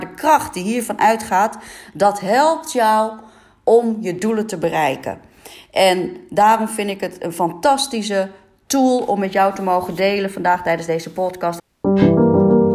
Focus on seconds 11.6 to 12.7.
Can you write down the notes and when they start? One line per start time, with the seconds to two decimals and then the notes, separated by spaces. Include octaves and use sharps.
11.84 G3
12.02 E3
12.17 A#3
12.34 G3
12.50 A#3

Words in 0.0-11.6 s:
de kracht die hiervan uitgaat, dat helpt jou om je doelen te bereiken. En daarom vind ik het een fantastische tool om met jou te mogen delen vandaag tijdens deze podcast.